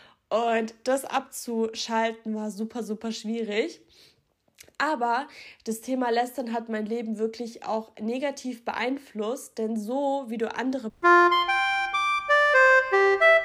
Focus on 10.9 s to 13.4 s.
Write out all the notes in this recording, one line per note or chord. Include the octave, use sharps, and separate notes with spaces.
F4
C6
G5
D6
D5
C5
G4
E5